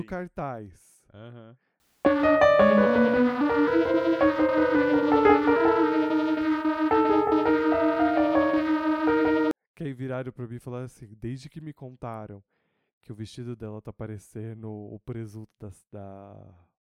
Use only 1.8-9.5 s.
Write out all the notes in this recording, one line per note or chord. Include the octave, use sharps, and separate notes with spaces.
D4 C#5
D#5
D5
G#3 C#5
B4
A#3
B4
B3 B4
D4
A#4
E4 B4
C5
E4
D#4 C#5
C5
D#4
B4
D4 B4
A#4
D4
A4
G#4
D4 A4
A#4
E4
A4
D#4
D#4
D#4
D#4
D#4 A4
D#4 G#4
A4
D#4
D#4 A#4
E5
F5
D5
C#5
D#4
A#4
A#4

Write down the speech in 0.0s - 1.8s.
cartaz. Aham.